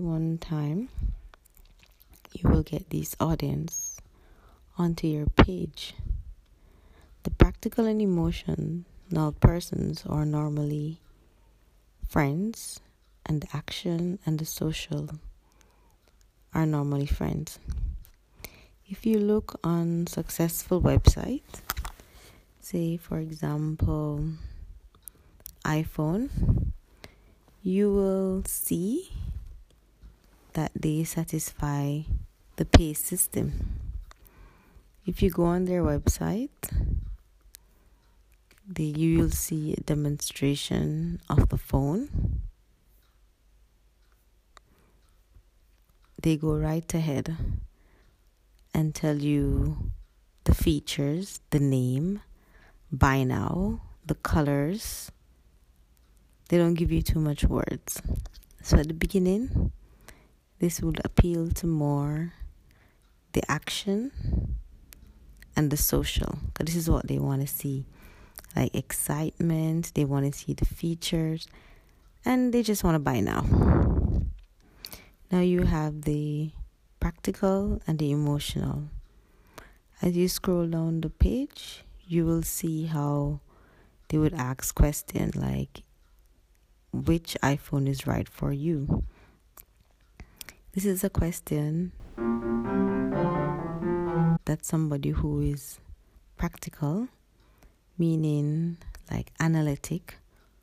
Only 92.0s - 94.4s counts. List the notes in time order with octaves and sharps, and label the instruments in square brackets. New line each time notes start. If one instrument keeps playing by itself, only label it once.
[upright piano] A#2
A#2
[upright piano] C3 [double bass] G3
[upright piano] C3
[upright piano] D3 [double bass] F3
[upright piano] D3
E3
F3
[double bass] E3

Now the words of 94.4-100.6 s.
that somebody who is practical, meaning like analytic,